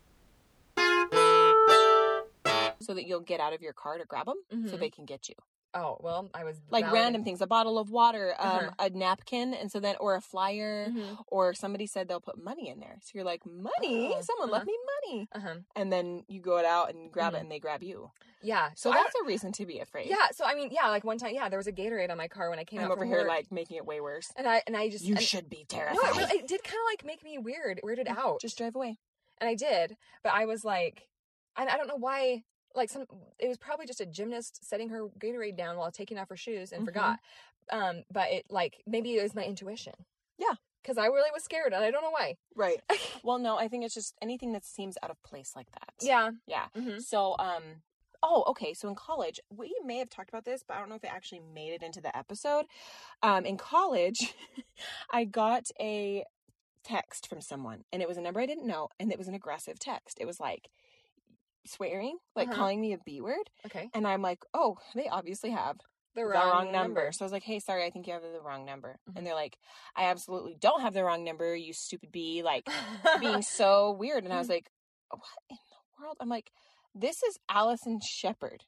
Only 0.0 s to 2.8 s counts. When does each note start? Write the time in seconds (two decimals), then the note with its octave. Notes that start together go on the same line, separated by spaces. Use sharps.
0.77 F4 G#4
1.12 E3 A4 B4
1.67 G4 D5 E5
2.45 A2 G#3 E5